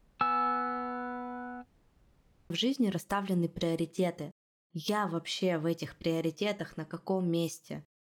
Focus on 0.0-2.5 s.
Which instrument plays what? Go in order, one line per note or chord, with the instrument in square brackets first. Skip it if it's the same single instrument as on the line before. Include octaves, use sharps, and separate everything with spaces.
[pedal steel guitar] B3 G#5 E6